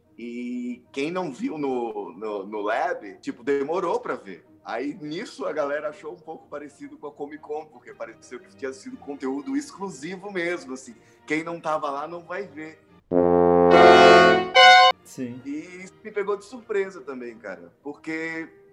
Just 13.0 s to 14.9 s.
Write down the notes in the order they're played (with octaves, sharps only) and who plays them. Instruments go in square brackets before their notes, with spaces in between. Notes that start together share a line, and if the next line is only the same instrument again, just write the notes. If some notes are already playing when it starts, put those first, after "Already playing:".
[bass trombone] F2
[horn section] A2 F3 F#4
C5 F#5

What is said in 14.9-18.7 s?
Sim. E me pegou de surpresa também, cara, porque